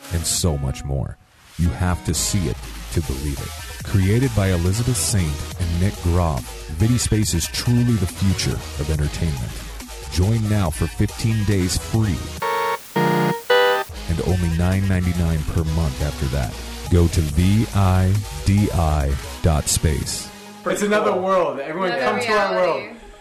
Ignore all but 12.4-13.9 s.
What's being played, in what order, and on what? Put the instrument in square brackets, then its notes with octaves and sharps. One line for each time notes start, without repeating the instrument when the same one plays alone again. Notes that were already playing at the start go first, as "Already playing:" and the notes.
[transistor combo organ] A4 A#4 C#5
[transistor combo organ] D3 F3 G#3 [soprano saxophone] A#4
[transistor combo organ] G4 D#5 A5 [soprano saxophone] B4